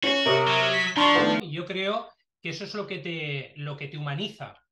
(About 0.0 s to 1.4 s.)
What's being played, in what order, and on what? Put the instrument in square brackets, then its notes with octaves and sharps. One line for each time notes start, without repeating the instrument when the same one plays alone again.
[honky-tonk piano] C#4 [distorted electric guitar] F#4
[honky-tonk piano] C3 C#5 D#6 [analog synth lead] A#4
[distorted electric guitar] F#3
[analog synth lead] B6
[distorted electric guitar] F3 [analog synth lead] D4 [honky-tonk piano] A#5 C6 C#6
[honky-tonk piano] D#3 A3 B3